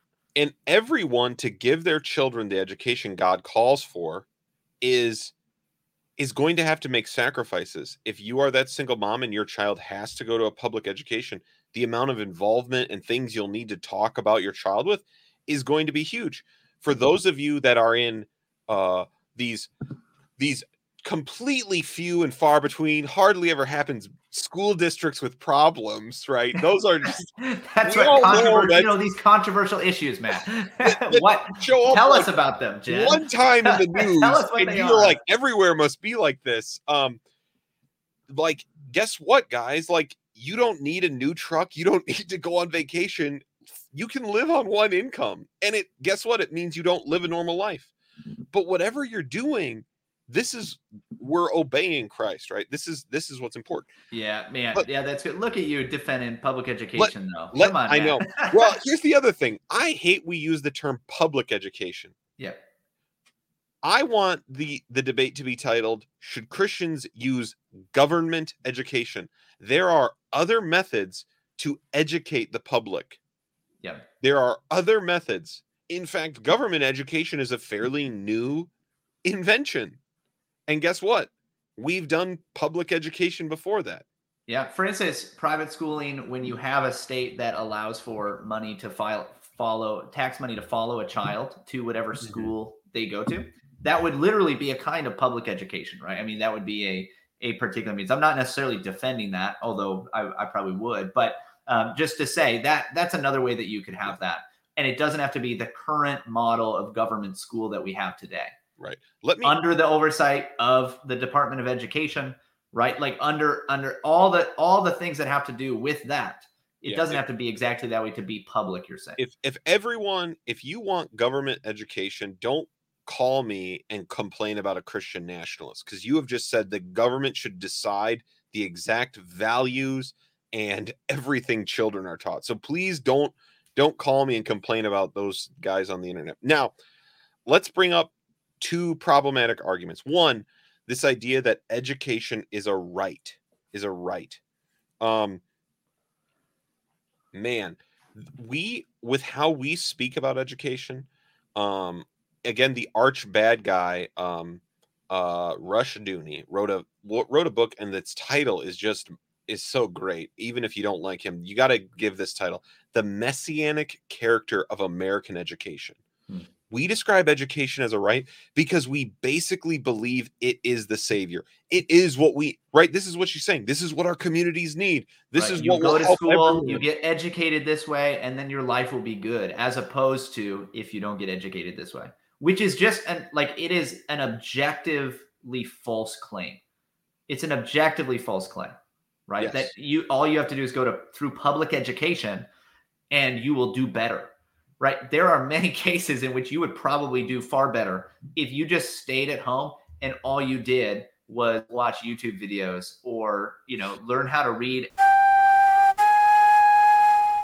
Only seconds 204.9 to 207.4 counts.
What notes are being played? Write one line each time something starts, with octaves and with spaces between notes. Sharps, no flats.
G5
G#5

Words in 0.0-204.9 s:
and everyone to give their children the education God calls for is is going to have to make sacrifices. If you are that single mom and your child has to go to a public education, the amount of involvement and things you'll need to talk about your child with is going to be huge. For those of you that are in uh, these these completely few and far between, hardly ever happens school districts with problems, right? Those are just That's what controversial, that- you know, these controversial issues, man. what? show Tell like, us about them, Jen. one time in the news, Tell us what and you're like, everywhere must be like this. Um, like, guess what, guys? Like, you don't need a new truck. You don't need to go on vacation. You can live on one income, and it. Guess what? It means you don't live a normal life. But whatever you're doing, this is we're obeying Christ, right? This is this is what's important. Yeah, man. But- yeah, that's good. Look at you defending public education, though. let- Come on, I man. know. Well, here's the other thing. I hate we use the term public education. yeah, I want the the debate to be titled Should Christians use government education? There are other methods to educate the public. yeah. There are other methods. In fact, government education is a fairly new invention. And guess what? We've done public education before that. Yeah. For instance, private schooling, when you have a state that allows for money to file, follow tax money to follow a child to whatever Mhm. school they go to, that would literally be a kind of public education, right? I mean, that would be a a particular means. I'm not necessarily defending that, although I, I probably would, but um, just to say that that's another way that you could have that, and it doesn't have to be the current model of government school that we have today Right. Let me under the oversight of the Department of Education, right? Like under under all the all the things that have to do with that. It Yeah, doesn't if- have to be exactly that way to be public. You're saying, if if everyone if you want government education don't call me and complain about a christian nationalist because you have just said the government should decide the exact values and everything children are taught. So please don't don't call me and complain about those guys on the internet. Now let's bring up two problematic arguments. One this idea that education is a right is a right. Um man we with how we speak about education um again the arch bad guy um uh Rushdoony wrote a wrote a book and its title is just is so great even if you don't like him. You got to give this title the messianic character of american education. Hmm. we describe education as a right because we basically believe it is the savior. It is what we right? This is what she's saying. This is what our communities need. This right, is you what go to school, everyone. you get educated this way, and then your life will be good, as opposed to if you don't get educated this way, which is just an like it is an objectively false claim. It's an objectively false claim, right? Yes. That you all you have to do is go to through public education, and you will do better. Right. There are many cases in which you would probably do far better if you just stayed at home and all you did was watch YouTube videos or, you know, learn how to read